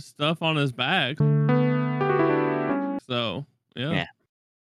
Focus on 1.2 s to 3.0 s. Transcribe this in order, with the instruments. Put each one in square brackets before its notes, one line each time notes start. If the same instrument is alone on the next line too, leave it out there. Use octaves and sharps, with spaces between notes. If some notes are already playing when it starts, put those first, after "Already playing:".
Already playing: [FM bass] D3 [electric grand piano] A3
[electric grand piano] B3
G4
F#4
E4
D4
[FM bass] G3 [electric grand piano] C#4